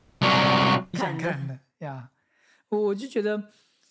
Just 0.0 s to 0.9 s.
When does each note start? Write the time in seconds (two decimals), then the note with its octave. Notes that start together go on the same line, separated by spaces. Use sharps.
0.22 C2 F#3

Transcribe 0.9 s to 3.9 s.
看的呀。我我就觉得，